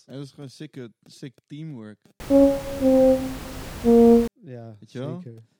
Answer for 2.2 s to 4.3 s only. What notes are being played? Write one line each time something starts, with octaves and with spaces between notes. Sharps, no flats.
C#4
C4
A#3